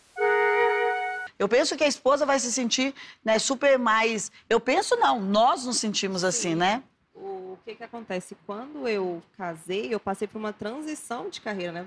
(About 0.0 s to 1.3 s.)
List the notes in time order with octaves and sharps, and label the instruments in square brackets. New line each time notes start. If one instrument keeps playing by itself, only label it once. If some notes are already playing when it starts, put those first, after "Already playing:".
[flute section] G#4 A#4 [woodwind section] F#5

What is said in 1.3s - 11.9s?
Eu penso que a esposa vai se sentir né, super mais. Eu penso não, nós nos sentimos assim, né? O que que acontece? Quando eu casei, eu passei por uma transição de carreira, né?